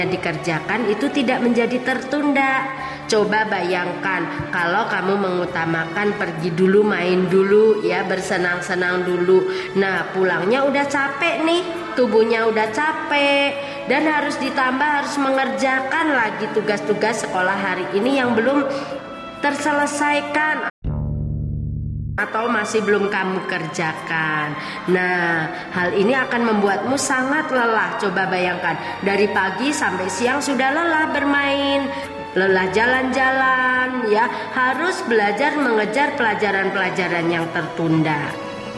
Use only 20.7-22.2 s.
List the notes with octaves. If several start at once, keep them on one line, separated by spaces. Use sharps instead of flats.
G#1 D2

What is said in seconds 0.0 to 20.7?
dikerjakan itu tidak menjadi tertunda. Coba bayangkan kalau kamu mengutamakan pergi dulu main dulu ya bersenang-senang dulu. Nah, pulangnya udah capek nih tubuhnya udah capek dan harus ditambah harus mengerjakan lagi tugas-tugas sekolah hari ini yang belum terselesaikan